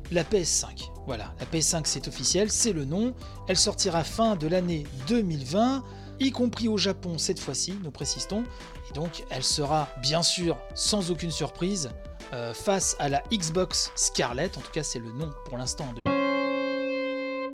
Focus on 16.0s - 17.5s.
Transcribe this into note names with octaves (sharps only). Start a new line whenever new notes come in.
C#4 C5